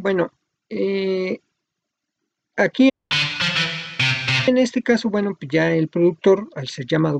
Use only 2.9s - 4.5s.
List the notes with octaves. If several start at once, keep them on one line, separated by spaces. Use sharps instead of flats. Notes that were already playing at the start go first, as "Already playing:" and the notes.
D3
F3
E3
C3
C3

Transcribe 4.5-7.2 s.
en este caso, bueno, pues ya el productor, al ser llamado